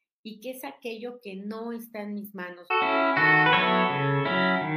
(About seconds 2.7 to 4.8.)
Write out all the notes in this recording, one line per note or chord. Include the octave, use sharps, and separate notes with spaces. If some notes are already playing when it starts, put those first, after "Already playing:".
Already playing: F#4 A4
C#4 E4
D#3 F#4 A4
B4
F#3 B3 E4 A4 C#5
C#3
F#3 C#4 E4
D#3